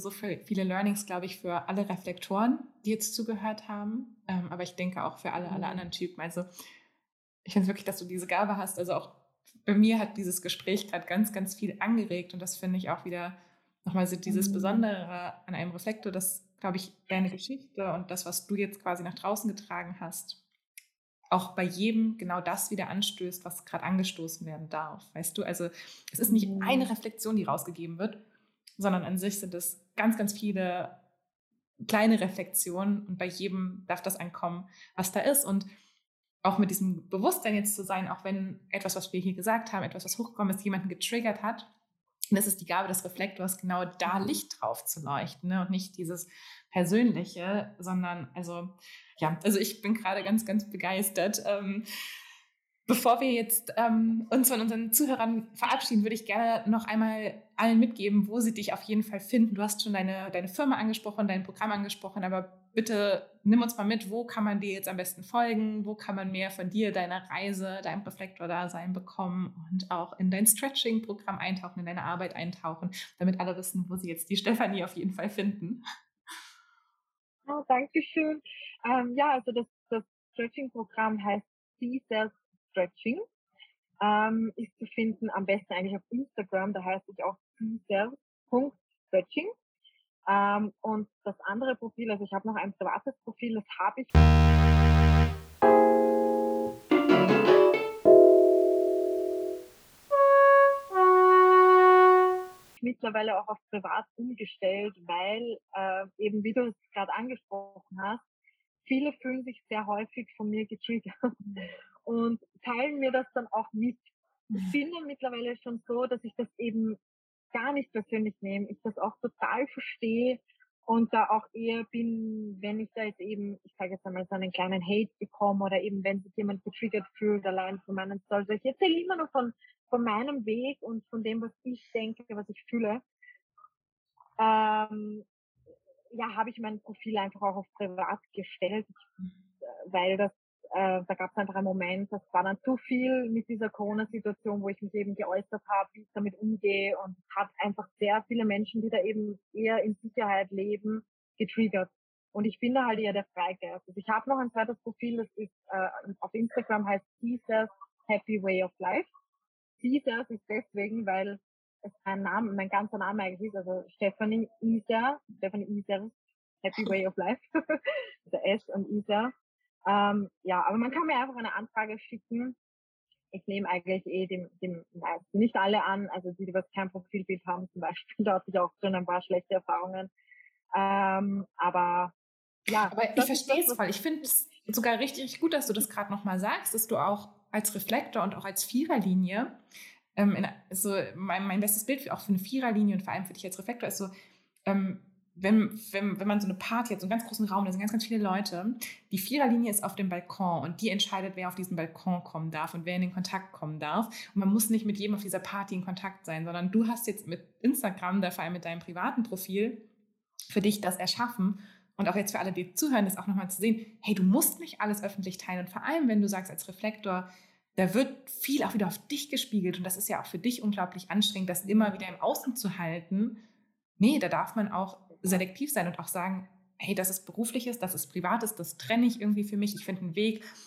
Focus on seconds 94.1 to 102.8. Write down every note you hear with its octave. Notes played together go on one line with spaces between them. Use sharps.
D#2
A#3 E4 G4 G#4 C5 G#5
D4 F4
D3 F3 F#3 A#3 E4 F4
C#3 G#3 B3 F4 G4 A4
E4 F#4 G#4 B4 D5 D#5
A4
E4 F#4 G#4 B4 D#5 E5
C#5
F#4